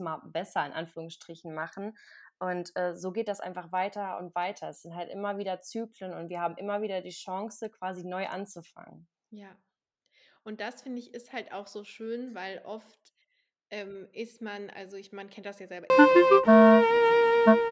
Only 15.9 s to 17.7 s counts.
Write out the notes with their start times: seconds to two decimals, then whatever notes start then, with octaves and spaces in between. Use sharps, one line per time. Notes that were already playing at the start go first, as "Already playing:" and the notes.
Already playing: C5
15.98 D4
16.15 F4
16.31 G4
16.48 A3 A#4
17.47 A3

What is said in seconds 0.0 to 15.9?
mal, besser in Anführungsstrichen machen. Und äh, so geht das einfach weiter und weiter. Es sind halt immer wieder Zyklen und wir haben immer wieder die Chance, quasi neu anzufangen. Ja. Und das finde ich ist halt auch so schön, weil oft ähm, ist man, also ich, man kennt das ja selber.